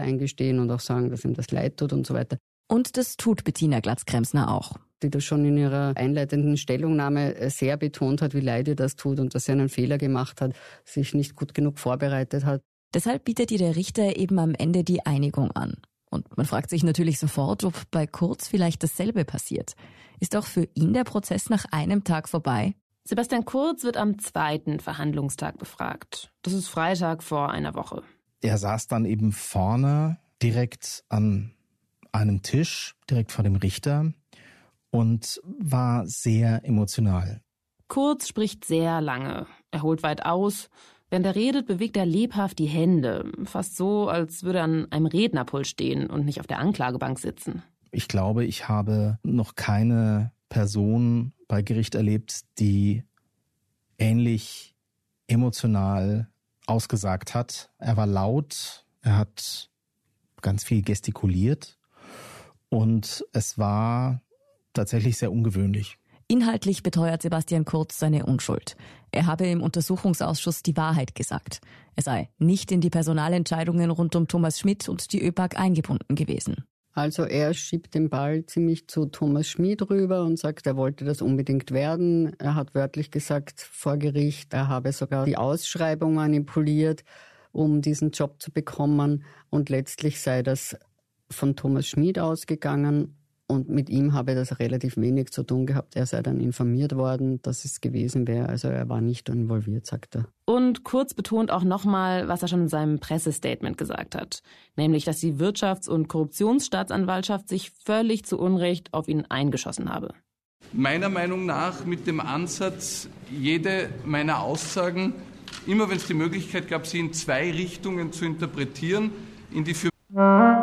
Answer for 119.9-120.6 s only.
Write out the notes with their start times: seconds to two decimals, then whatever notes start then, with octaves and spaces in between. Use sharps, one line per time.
120.12 G3
120.39 A#3